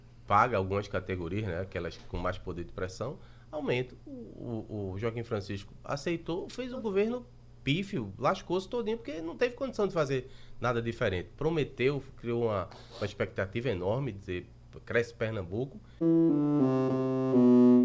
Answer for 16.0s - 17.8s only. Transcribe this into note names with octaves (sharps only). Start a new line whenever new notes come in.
E3
D3
C3
C3
B2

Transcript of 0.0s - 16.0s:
paga algumas categorias, né, aquelas com mais poder de pressão, aumento. O, o, o Joaquim Francisco aceitou, fez o governo pífio, lascou-se todinho, porque não teve condição de fazer nada diferente. Prometeu, criou uma, uma expectativa enorme, dizer, cresce Pernambuco,